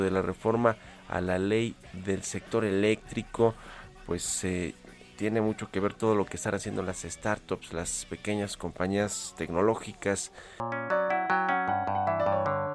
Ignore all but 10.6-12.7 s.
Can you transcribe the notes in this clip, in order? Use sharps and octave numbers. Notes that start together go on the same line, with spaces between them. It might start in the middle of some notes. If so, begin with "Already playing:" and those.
Already playing: A#2 C#5
C#4
F#3 D5
E4 F#5
F#3 G5
C#4 F#5
G2 F#5
G2
F#5
E3 E5
D5
G2
C#5
D3 C#5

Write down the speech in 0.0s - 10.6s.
de la reforma a la ley del sector eléctrico, pues eh, tiene mucho que ver todo lo que están haciendo las startups, las pequeñas compañías tecnológicas